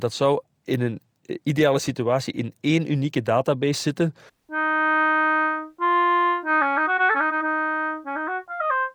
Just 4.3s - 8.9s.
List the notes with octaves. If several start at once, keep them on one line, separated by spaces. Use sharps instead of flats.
D#4
F4
D#4
C#4
D#4
F#4
F#4
A4
C#4
D#4
D#4
D#4
C#4
D#4
F#4
F5
D#5
C5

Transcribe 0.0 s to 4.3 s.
Dat zou in een ideale situatie in één unieke database zitten.